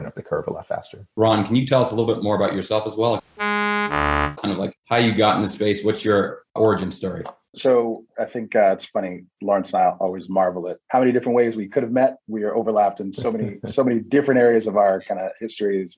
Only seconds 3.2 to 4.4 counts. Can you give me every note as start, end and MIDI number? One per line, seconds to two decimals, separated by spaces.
3.39 3.86 56
3.89 4.25 38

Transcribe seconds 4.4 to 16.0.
Kind of like how you got in the space. What's your origin story? So I think uh, it's funny. Laurence and I always marvel at how many different ways we could have met. We are overlapped in so many, so many different areas of our kind of histories